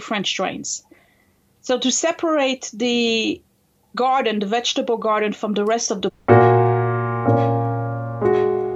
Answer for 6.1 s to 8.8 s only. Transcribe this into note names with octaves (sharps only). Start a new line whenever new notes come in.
A#2 A#3 F#4
A#2 A#3 C#4
G#3 F#4